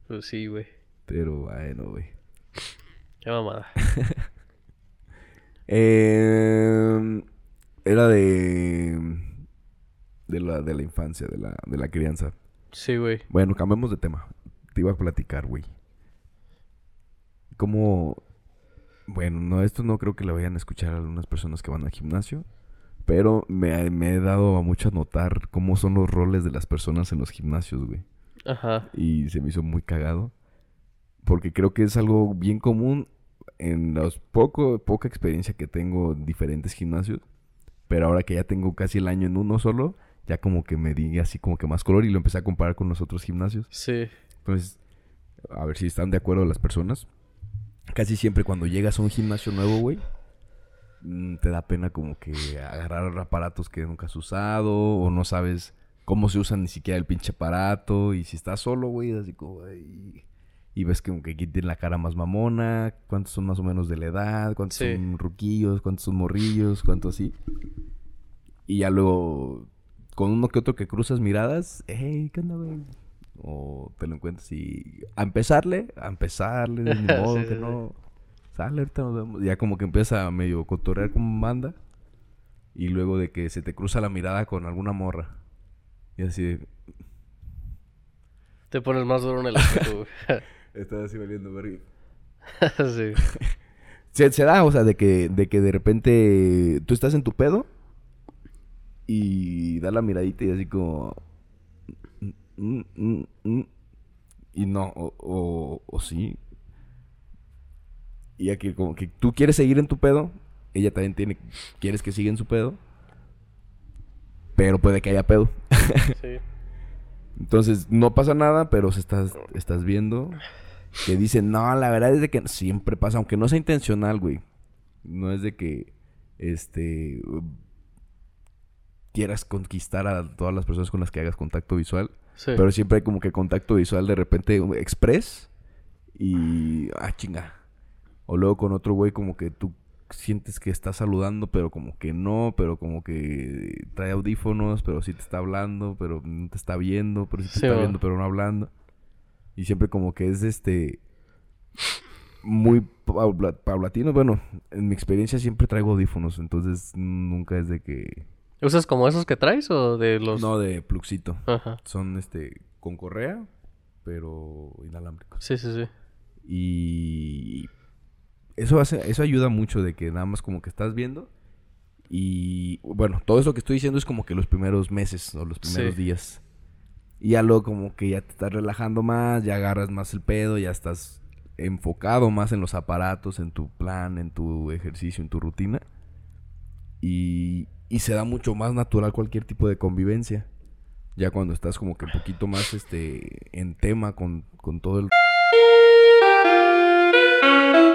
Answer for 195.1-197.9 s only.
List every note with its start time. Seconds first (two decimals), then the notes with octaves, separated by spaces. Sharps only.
195.12 F5
195.52 A#4
196.21 G4
196.45 F4
197.13 B4
197.42 C#4
197.74 E4